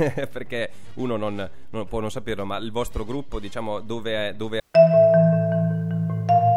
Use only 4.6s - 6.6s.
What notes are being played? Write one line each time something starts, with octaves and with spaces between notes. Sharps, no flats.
E3 E5
A2
E3
A2
E3
A2
E3
A2
A#2 F5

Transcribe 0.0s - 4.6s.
Perché uno non, non, può non saperlo, ma il vostro gruppo, diciamo, dove, è, dove,